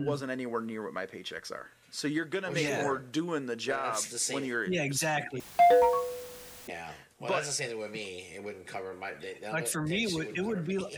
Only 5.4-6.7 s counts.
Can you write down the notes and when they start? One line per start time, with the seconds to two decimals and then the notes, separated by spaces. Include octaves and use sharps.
5.59 F5
5.70 B4
5.82 A#5
5.93 C#6